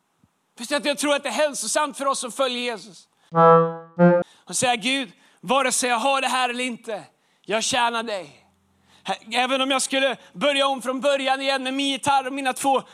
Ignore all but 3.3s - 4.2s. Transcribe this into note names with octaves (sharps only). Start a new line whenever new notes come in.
E3
F3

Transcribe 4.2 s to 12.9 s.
Och säga Gud, vare sig jag har det här eller inte, jag tjänar dig. Även om jag skulle börja om från början igen med min gitarr och mina två